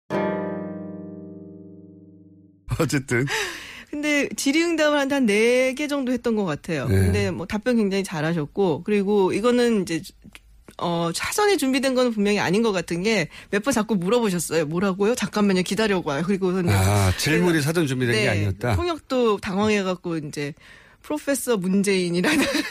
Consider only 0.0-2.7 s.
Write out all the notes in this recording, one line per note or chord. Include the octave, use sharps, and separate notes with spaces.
G2 D#3 F3 G3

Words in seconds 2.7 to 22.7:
어쨌든 근데 질의응답을 한 한 네 개 정도 했던 것 같아요. 네. 근데 뭐 답변 굉장히 잘하셨고 그리고 이거는 이제 어 사전에 준비된 거는 분명히 아닌 것 같은 게 몇 번 자꾸 물어보셨어요. 뭐라고요? 잠깐만요. 기다려고 와요. 그리고 아 질문이 사전 준비된 게 네, 아니었다. 통역도 당황해갖고 이제 프로페서 문재인이라는